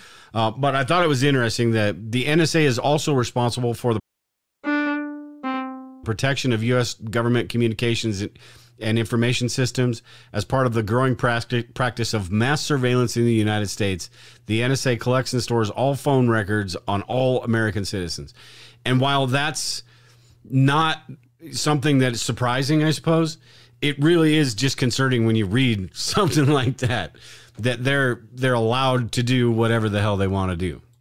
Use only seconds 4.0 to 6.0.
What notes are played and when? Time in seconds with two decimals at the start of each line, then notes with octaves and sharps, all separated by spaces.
4.65 D4
5.44 C4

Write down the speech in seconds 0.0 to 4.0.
Uh, but I thought it was interesting that the NSA is also responsible for the